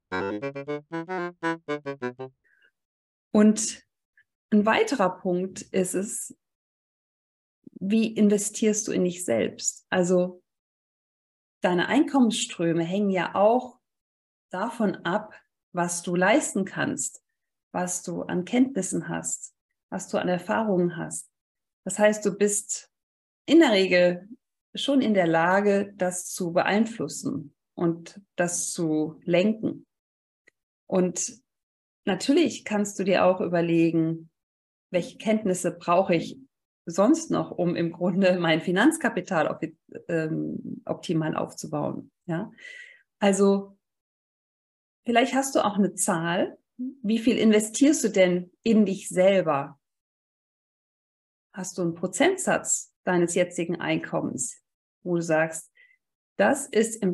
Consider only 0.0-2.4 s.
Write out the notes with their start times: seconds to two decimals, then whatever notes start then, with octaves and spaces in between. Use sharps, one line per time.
0.12 F#2
0.21 G2
0.31 G#2
0.42 C#3
0.55 C#3
0.68 D3
0.93 E3
1.09 F#3
1.19 F3
1.44 E3
1.69 D3
1.86 C#3
2.02 B2
2.19 C3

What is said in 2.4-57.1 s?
Und ein weiterer Punkt ist es, wie investierst du in dich selbst? Also deine Einkommensströme hängen ja auch davon ab, was du leisten kannst, was du an Kenntnissen hast, was du an Erfahrungen hast. Das heißt, du bist in der Regel schon in der Lage, das zu beeinflussen und das zu lenken. Und natürlich kannst du dir auch überlegen, welche Kenntnisse brauche ich sonst noch, um im Grunde mein Finanzkapital op ähm, optimal aufzubauen. Ja, also vielleicht hast du auch eine Zahl. Wie viel investierst du denn in dich selber? Hast du einen Prozentsatz deines jetzigen Einkommens, wo du sagst, das ist im